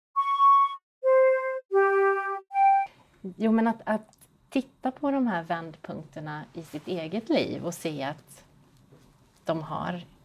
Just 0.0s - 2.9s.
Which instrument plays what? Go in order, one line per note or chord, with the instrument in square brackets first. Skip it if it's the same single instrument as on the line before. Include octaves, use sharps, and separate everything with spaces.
[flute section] C#6
C5
G4
G5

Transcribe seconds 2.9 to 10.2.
Jo, men att, att titta på de här vändpunkterna i sitt eget liv och se att de har...